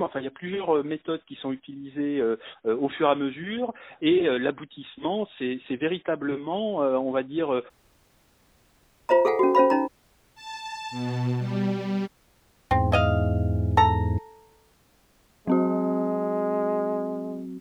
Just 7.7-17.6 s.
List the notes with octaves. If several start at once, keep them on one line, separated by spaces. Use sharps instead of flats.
F4 C5 E5 A#5
G#4 A4 F5 F#5 G#5
C#4 F#4
C#4 C5 F5 B5
C#4 D#4 A#5
A5
B2
G3
E2 G#2 C4
E4 D#5 F5
A4 A#5
F#3 G#3 C4 F#4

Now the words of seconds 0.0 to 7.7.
Enfin, il y a plusieurs euh, méthodes qui sont utilisées euh, au fur et à mesure. Et l'aboutissement, c'est véritablement, on va dire,